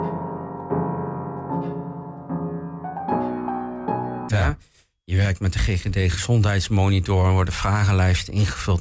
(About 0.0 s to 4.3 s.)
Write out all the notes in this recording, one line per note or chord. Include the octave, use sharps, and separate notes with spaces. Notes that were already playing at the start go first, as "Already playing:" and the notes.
Already playing: F#1 F2 C#3 E3 G3 A#5
F#1 F2 C#3 E3 G3
E2 C#3 F3 A5
E2 C#3 F3
F#5
G5
B1 B2 F#3 G#5
G5
B1 B2 F#3 G#5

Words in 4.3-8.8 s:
Ja. Hè? Je werkt met de GGD Gezondheidsmonitor, er worden vragenlijsten ingevuld.